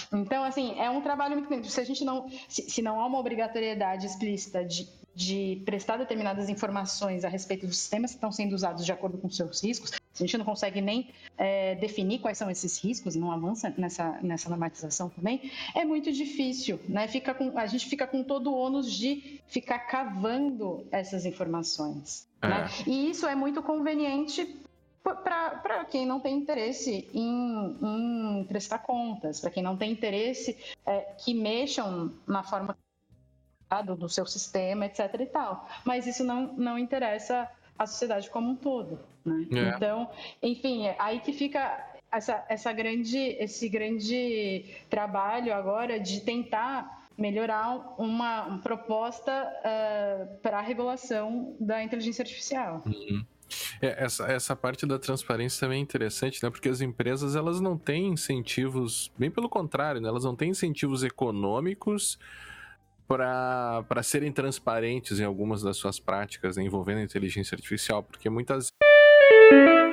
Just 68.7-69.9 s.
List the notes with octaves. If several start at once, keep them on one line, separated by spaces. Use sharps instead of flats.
D5
C#5
A4
A4
C#4
E4